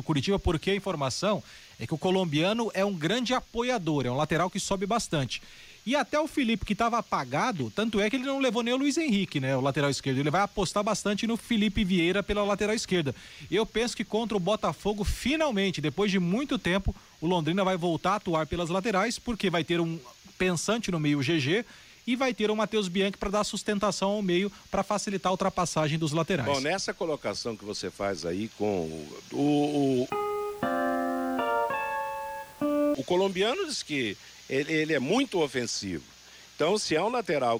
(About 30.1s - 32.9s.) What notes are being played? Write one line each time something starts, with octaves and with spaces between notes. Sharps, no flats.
G#4
C4 F4 D5
A#4 D5 F5
C#5 A5
D4